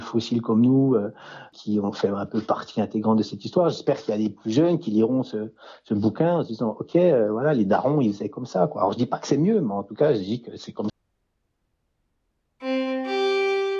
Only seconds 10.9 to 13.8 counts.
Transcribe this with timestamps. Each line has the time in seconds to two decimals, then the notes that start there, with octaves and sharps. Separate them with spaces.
12.62 C4
13.06 G4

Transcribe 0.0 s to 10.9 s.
fossiles comme nous qui ont fait un peu partie intégrante de cette histoire. J'espère qu'il y a des plus jeunes qui liront ce, ce bouquin en se disant, ok, voilà, les darons, ils faisaient comme ça, quoi. Alors je dis pas que c'est mieux, en tout cas, je dis que c'est comme